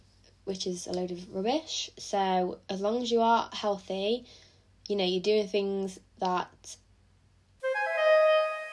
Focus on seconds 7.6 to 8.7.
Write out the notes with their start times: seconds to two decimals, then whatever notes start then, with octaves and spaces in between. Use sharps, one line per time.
7.63 C5
7.75 G#5
7.86 E5
7.97 D#5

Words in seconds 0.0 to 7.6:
which is a load of rubbish. So, as long as you are healthy, you know, you're doing things that